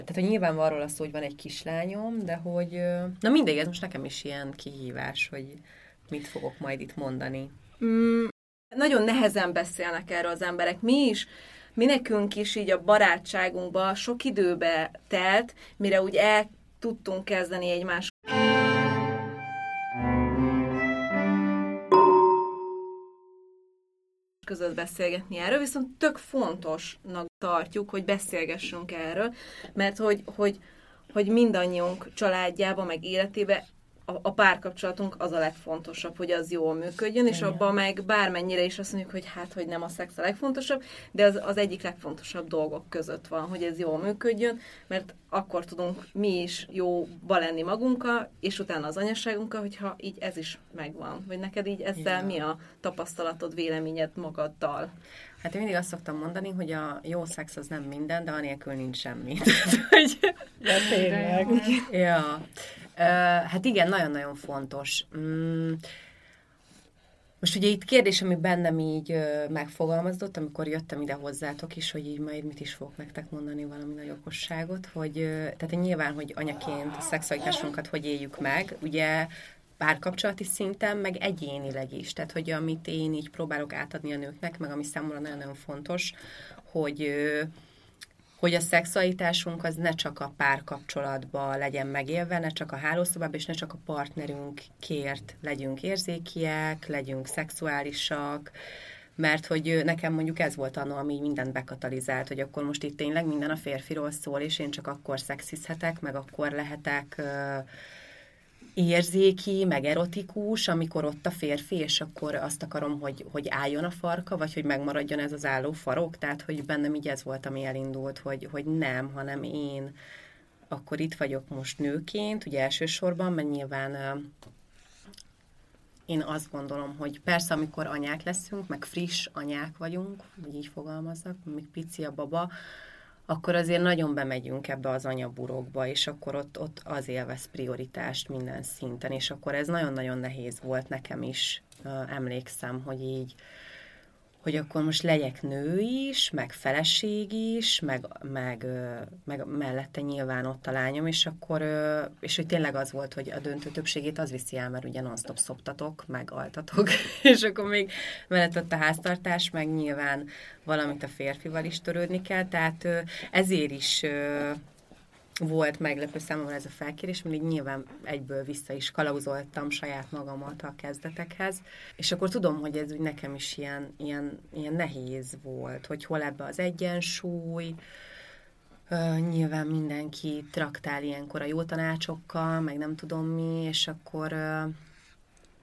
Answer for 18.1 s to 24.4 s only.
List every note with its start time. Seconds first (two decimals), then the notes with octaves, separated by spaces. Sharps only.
18.28 A2 C#3 C4 A4 G5
19.35 G5
19.96 D2 B2
20.30 C3 C4
20.73 E5
21.09 G3 D4
21.92 F#4 A#5